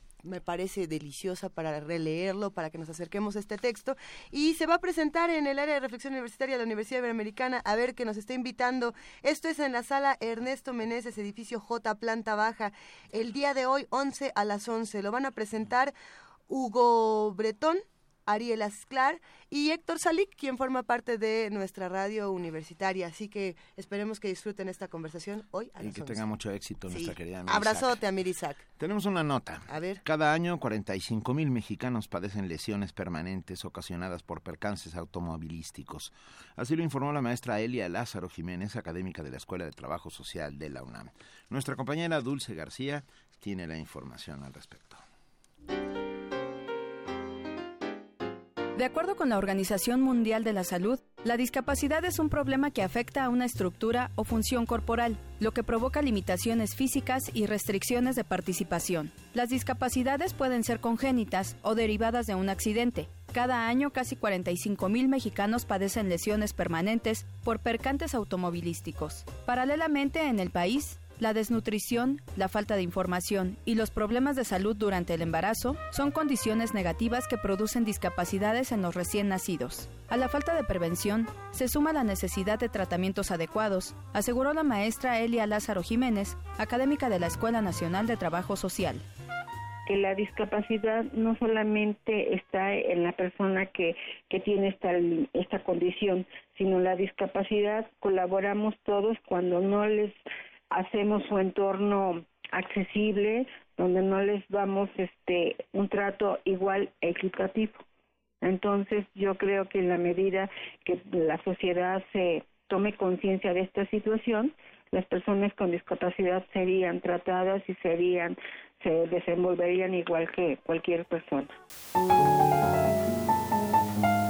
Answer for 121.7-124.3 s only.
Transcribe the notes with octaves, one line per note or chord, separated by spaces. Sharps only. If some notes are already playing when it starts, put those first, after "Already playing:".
F#3 A5
G#5
D3
G#5
D3 G5
F5
F#2 F5
E5
G#3 E5
A#2
A#2 A5
G#3 A5
G#2 A5
G#2
F5